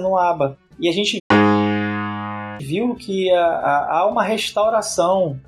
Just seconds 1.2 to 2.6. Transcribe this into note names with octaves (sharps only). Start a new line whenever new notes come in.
G#2 G#3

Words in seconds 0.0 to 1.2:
no ABA. E a gente